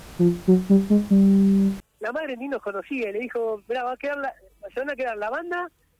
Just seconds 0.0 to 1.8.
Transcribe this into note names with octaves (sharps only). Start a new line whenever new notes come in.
F3
F#3
G3
G#3
G3